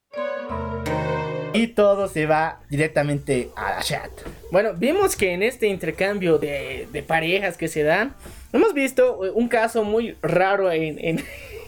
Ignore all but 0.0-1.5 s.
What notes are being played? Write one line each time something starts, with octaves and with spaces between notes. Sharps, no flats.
B3 C#5 D5 C6
E2 C3 A3 A#4 E5 B5 C6
D#3 D4 F#4 C5 C#5 A#5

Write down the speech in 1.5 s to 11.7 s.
y todo se va directamente a la chat. Bueno, vimos que en este intercambio de, de parejas que se dan, hemos visto eh, un caso muy raro en, en,